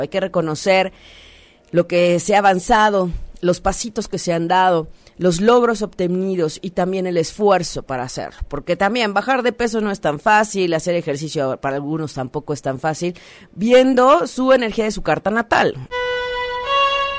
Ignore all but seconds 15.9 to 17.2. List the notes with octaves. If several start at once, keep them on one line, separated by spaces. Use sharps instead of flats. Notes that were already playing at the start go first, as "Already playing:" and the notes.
Already playing: B4
C#5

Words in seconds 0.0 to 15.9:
Hay que reconocer lo que se ha avanzado, los pasitos que se han dado, los logros obtenidos y también el esfuerzo para hacerlo. Porque también bajar de peso no es tan fácil, hacer ejercicio para algunos tampoco es tan fácil, viendo su energía de su carta natal.